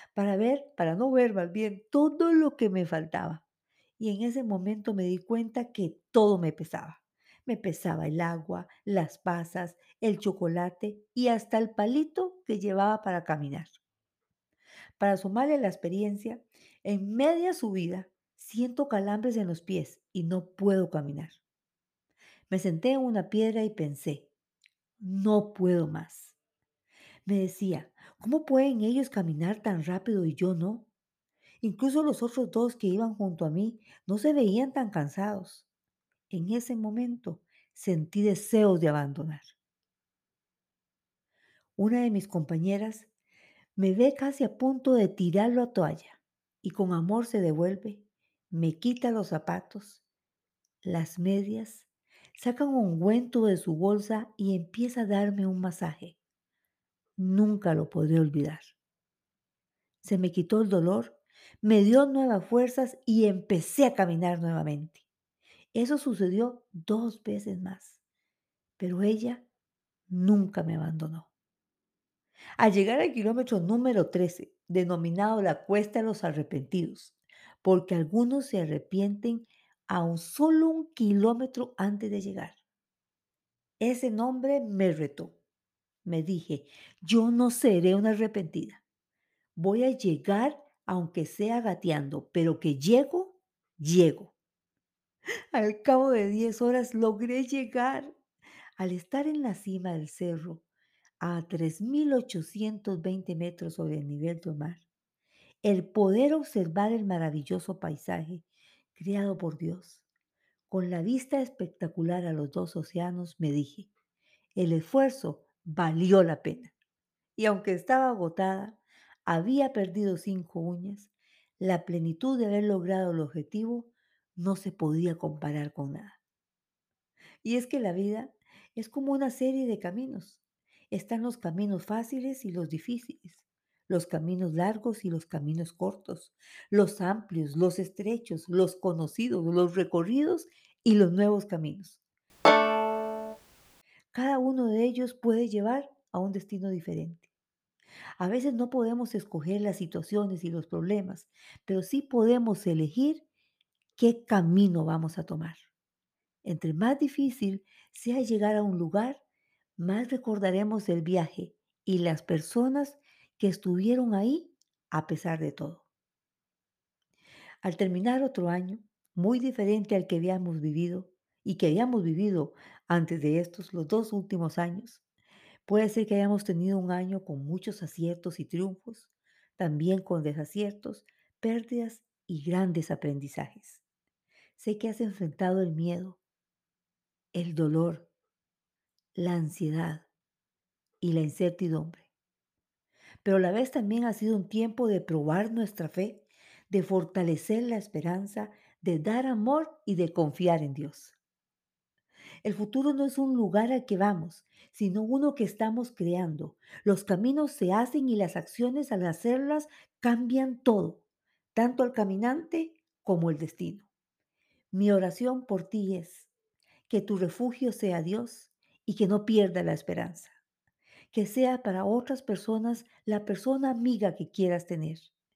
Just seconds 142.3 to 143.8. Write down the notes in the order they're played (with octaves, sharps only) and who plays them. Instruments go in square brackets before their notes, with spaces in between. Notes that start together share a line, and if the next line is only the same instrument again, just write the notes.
[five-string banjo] A3 D4 A4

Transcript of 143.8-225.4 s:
Cada uno de ellos puede llevar a un destino diferente. A veces no podemos escoger las situaciones y los problemas, pero sí podemos elegir qué camino vamos a tomar. Entre más difícil sea llegar a un lugar, más recordaremos el viaje y las personas que estuvieron ahí a pesar de todo. Al terminar otro año, muy diferente al que habíamos vivido y que habíamos vivido antes de estos, los dos últimos años, puede ser que hayamos tenido un año con muchos aciertos y triunfos, también con desaciertos, pérdidas y grandes aprendizajes. Sé que has enfrentado el miedo, el dolor, la ansiedad, y la incertidumbre. Pero a la vez también ha sido un tiempo de probar nuestra fe, de fortalecer la esperanza, de dar amor y de confiar en Dios. El futuro no es un lugar al que vamos, sino uno que estamos creando. Los caminos se hacen y las acciones al hacerlas cambian todo, tanto al caminante como el destino. Mi oración por ti es que tu refugio sea Dios y que no pierda la esperanza que sea para otras personas la persona amiga que quieras tener,